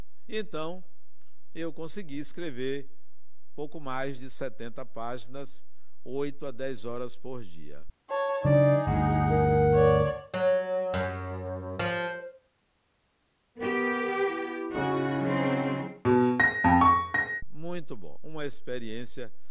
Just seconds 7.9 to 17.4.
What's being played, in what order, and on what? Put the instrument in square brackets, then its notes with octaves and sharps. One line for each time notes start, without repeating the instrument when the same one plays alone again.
[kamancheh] C#5 A5
[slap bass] C#3 F#3 D4 [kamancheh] D#4 G#4 [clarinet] D5
[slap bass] G1 D2 G2 [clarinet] F#5
[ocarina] A#4
[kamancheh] C#5 D5
[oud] F#3
F#2
F3
[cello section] B3 G4 [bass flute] A#4
[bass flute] E4
[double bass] C#3 D#4 [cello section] F#4
[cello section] F#3 C4
[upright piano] B2
A#6
F2
C#6
A#6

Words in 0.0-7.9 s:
Então, eu consegui escrever pouco mais de 70 páginas, 8 a 10 horas por dia.